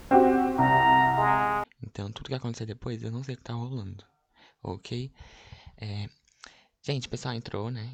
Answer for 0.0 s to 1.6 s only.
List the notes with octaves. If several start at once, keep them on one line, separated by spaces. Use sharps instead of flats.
C4 F#4 G4
C2 A#5
G#3